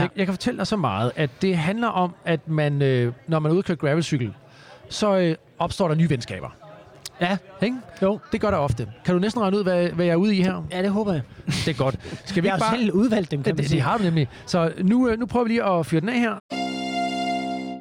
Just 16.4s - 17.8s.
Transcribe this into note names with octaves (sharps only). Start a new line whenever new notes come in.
C2 F5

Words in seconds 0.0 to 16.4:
Ja. Jeg, jeg kan fortælle dig så meget, at det handler om, at man, øh, når man er køre gravelcykel, så øh, opstår der nye venskaber. Ja. Ikke? Jo. Det gør der ofte. Kan du næsten regne ud, hvad, hvad jeg er ude i her? Ja, det håber jeg. Det er godt. Skal vi Jeg ikke har bare... selv udvalgt dem, kan Det, man det, det sige. har du nemlig. Så nu, øh, nu prøver vi lige at fyre den af her.